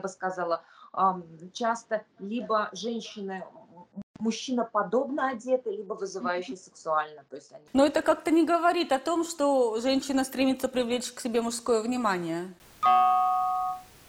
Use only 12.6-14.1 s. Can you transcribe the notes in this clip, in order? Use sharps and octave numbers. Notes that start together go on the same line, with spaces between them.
F#5 C#6 D#6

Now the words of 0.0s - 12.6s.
бы сказала, часто либо женщины мужчина подобно одеты, либо вызывающие сексуально. То есть они... Но это как-то не говорит о том, что женщина стремится привлечь к себе мужское внимание,